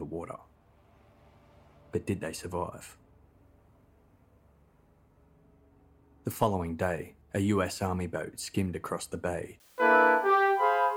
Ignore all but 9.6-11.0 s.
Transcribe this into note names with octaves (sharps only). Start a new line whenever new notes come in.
A#3 D4 E4 A4 B4
G4
G#4 C5 F5 B5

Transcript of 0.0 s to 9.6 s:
water. But did they survive? The following day, a US Army boat skimmed across the bay,